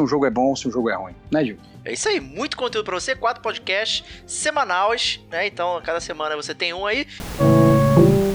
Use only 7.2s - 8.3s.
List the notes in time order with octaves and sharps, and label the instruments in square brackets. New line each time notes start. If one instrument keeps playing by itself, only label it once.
[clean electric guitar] C#2 A2 [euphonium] E3 [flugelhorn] C#5
[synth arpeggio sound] E3 F3 [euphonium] G3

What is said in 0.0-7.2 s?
um jogo é bom ou se um jogo é ruim, né, Gil? É isso aí, muito conteúdo para você, quatro podcasts semanais, né? Então, cada semana você tem um aí.